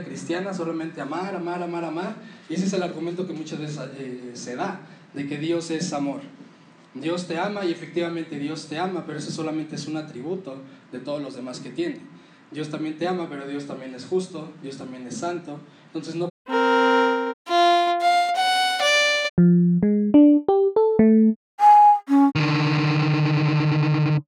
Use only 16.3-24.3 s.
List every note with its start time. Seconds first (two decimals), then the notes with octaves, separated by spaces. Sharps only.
16.48 C4 A#4
17.48 F4
18.02 F5
18.36 F#5
18.82 D5
19.38 F3
19.83 G#3
20.14 D4
20.48 G4
20.76 A4
20.99 A3
21.60 G#5
22.09 C#4
22.36 D3 D#3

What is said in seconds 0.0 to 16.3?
cristiana, solamente amar, amar, amar, amar. Y ese es el argumento que muchas veces eh, se da, de que Dios es amor. Dios te ama y efectivamente Dios te ama, pero eso solamente es un atributo de todos los demás que tiene. Dios también te ama, pero Dios también es justo, Dios también es santo, entonces no